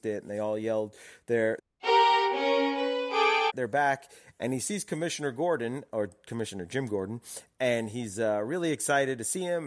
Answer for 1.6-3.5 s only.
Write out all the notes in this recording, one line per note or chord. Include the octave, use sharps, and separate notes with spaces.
G4 A#4 F#5
C#4 A#4
B4
G#4 A4 G5 D6 D7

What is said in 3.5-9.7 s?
they're back!" And he sees Commissioner Gordon or Commissioner Jim Gordon, and he's uh, really excited to see him,